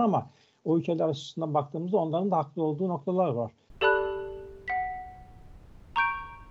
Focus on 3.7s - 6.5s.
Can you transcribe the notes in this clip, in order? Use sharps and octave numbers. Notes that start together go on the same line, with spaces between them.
G4 A4 D5 A5 B5 F#6
F#5 B6
A#5 C#6 G6 D7